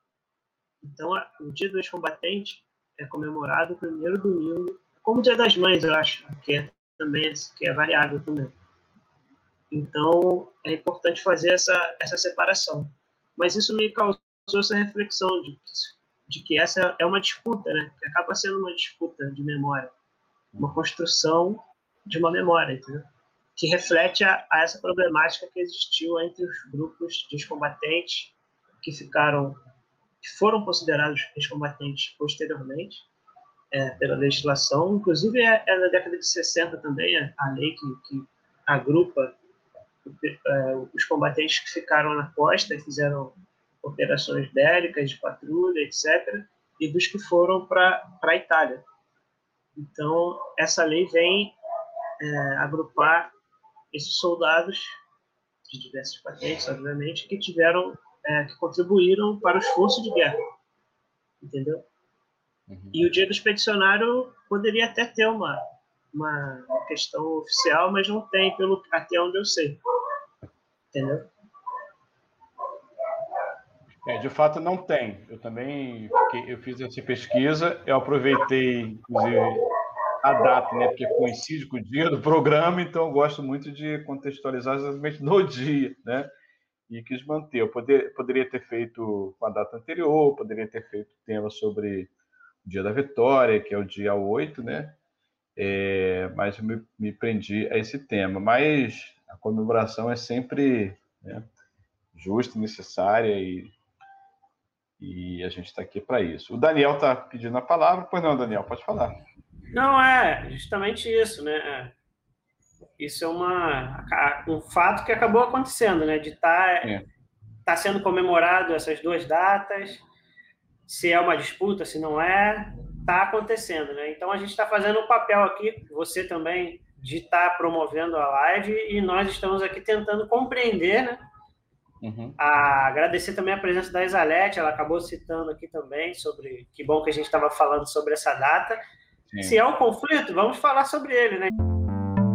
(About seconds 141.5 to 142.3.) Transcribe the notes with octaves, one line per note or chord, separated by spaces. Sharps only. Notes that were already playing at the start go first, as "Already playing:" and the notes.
Already playing: A3
F2
G2
A2 G3